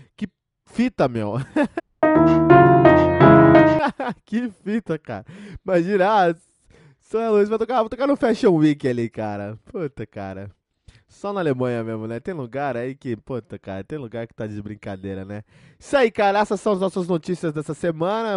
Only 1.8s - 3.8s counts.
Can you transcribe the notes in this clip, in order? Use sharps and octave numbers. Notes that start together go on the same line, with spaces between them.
D#4
D#2 E4
C#3 F#3 F4
F2 D#4
C#3 E3 G#3 E4
D#4